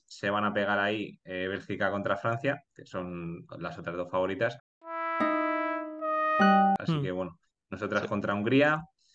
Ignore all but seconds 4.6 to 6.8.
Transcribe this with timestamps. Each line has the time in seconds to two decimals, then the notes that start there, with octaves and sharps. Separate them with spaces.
4.84 E4
5.20 D#4
6.02 D#5
6.39 G3 F#6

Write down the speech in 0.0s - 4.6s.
Se van a pegar ahí eh, Bélgica contra Francia, que son las otras dos favoritas.